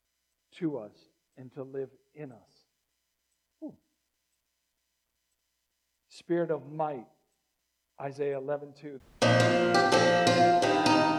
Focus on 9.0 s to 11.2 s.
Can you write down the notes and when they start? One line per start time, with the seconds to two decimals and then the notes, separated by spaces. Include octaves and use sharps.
9.22 A#2 F3 D#4
9.40 F4
9.74 G4
9.92 A#2 F3 A4
10.27 F4
10.62 G2 D#3
10.86 D#4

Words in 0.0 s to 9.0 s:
to us and to live in us. Ooh. Spirit of might, Isaiah 11, 2.